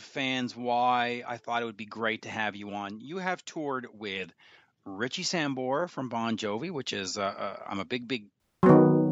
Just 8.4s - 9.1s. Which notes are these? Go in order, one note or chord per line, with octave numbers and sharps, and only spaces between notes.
D#3 F#3 B3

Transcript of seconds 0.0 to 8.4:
fans why I thought it would be great to have you on. You have toured with Richie Sambora from Bon Jovi, which is uh, uh, I'm a big, big,